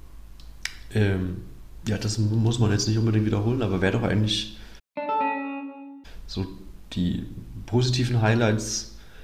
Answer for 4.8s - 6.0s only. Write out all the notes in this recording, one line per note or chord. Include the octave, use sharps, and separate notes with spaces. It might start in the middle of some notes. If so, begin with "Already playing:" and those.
D4
A4
C#4